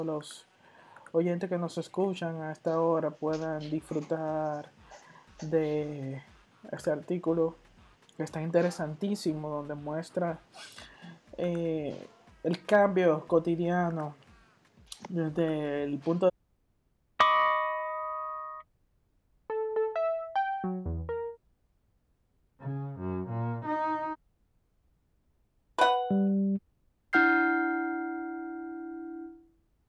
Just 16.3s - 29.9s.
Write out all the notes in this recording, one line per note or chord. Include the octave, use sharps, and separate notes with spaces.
D#5 B5 C#6 D6
A4
A4
E5
G5
F#3
E2
A#4
C#3
F#2
A#2
D#4
B4 F#5
G3
D4 E4 F#5 F6 G6 C7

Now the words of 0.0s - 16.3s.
los oyentes que nos escuchan a esta hora puedan disfrutar de este artículo que está interesantísimo donde muestra eh, el cambio cotidiano desde el punto